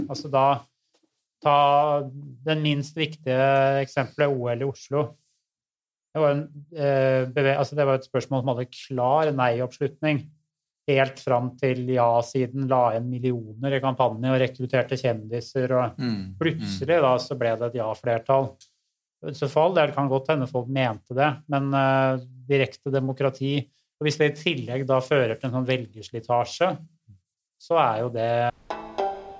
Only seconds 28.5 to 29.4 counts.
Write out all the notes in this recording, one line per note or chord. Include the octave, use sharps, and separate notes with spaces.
E3 A3
G3 G5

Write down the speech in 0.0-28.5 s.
Altså da Ta den minst viktige eksempelet, OL i Oslo. Det var, en, eh, altså det var et spørsmål som hadde klar nei-oppslutning helt fram til ja-siden la inn millioner i kampanje og rekrutterte kjendiser, og mm, mm. plutselig da så ble det et ja-flertall. I Så fall, Det kan godt hende folk mente det, men uh, direkte demokrati og Hvis det i tillegg da fører til en sånn velgerslitasje, så er jo det